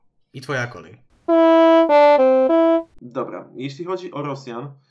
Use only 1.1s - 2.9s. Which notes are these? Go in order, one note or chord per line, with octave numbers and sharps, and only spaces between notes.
E4
D4
C4
E4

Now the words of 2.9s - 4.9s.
Dobra. Jeśli chodzi o Rosjan,